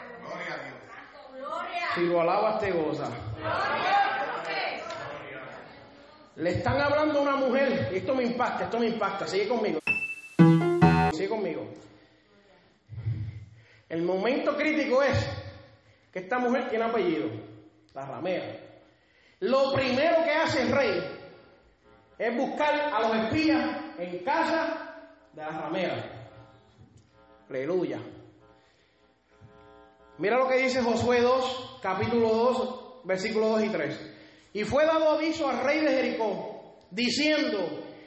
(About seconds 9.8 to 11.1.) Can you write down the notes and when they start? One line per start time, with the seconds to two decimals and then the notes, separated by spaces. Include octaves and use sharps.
9.87 E7
10.39 E3
10.61 F4
10.82 E2